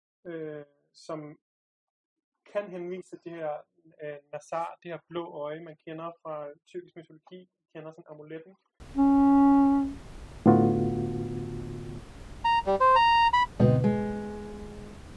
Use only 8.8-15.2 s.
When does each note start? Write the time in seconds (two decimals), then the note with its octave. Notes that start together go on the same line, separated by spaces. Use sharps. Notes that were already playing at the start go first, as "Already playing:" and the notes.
8.97 C#4
10.46 A2 D3 B3 F4 F#4
12.45 A#5
12.66 G3
12.80 C5
12.96 A#5
13.33 B5
13.59 D2 G#2 B2 B3 C4 D#4
13.84 G#3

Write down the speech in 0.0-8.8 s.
øh, som kan henvise til det her øh, Nazar, det her blå øje, man kender fra tyrkisk mytologi, kender sådan amuletten,